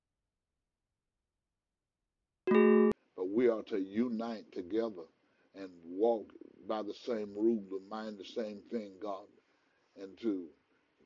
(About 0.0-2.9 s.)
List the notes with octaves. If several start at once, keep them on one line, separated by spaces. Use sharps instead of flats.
A3 F#4 G#4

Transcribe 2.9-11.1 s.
But we are to unite together and walk by the same rule, to mind the same thing, God, and to